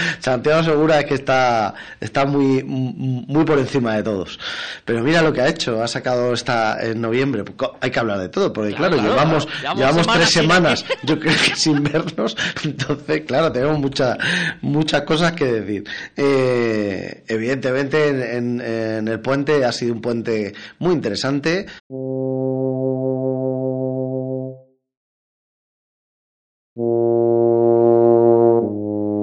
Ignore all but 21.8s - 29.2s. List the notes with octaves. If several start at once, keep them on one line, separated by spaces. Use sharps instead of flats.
C3
A#2
G#2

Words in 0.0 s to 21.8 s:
Santiago Segura es que está, está muy, muy por encima de todos. Pero mira lo que ha hecho, ha sacado esta en noviembre. Hay que hablar de todo, porque claro, claro, llevamos, claro. Llevamos llevamos semanas tres sin semanas, yo creo que sin vernos. Entonces, claro, tenemos mucha, muchas cosas que decir. Eh, evidentemente, en, en- en el puente ha sido un puente muy interesante.